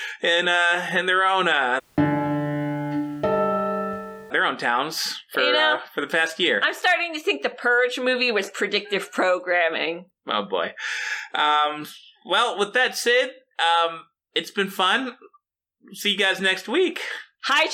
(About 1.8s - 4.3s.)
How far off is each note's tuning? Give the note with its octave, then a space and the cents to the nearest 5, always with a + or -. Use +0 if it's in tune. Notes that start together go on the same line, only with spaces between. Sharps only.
D3 +0 G#5 +40
G3 +0 A4 +0 D#5 +0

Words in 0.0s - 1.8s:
in uh in their own uh